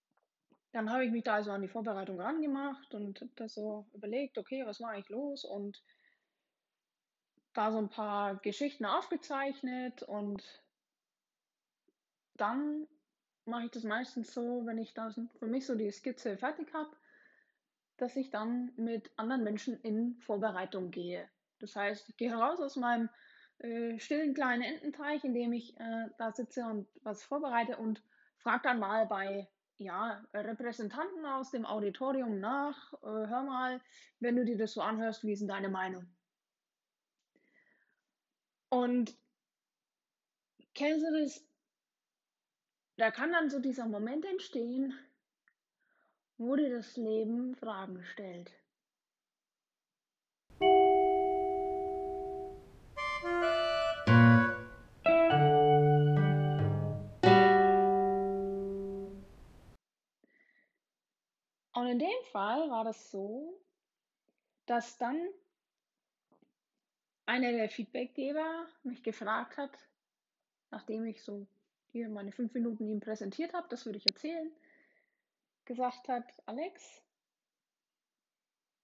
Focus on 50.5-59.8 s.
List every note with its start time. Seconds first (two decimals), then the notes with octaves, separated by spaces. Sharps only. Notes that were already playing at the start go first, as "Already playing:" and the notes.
50.60 E4 G4 E5 F#5 C#7 F#7
52.97 D5 C6
53.24 F4
53.42 D5 E5 F#6
54.07 A#2 B4 C#5
55.06 E4 E5
55.30 D3 D4 F#5
56.16 G3
56.59 G#2
57.23 G3 F#4